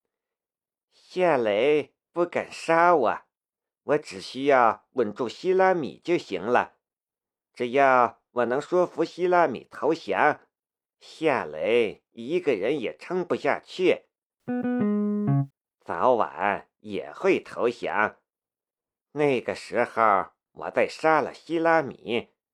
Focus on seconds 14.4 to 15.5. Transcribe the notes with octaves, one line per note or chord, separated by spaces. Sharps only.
B3
B3
G#3
C#3